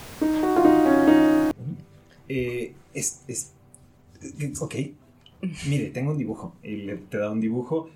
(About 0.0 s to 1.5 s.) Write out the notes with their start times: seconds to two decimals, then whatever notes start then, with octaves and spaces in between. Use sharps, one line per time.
0.21 D#4
0.43 F#4
0.56 F4
0.65 D#4
0.86 C#4
1.07 D#4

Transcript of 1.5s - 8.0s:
Eh, es, es- eh, Ok. Mire, tengo un dibujo. Y le- te da un dibujo.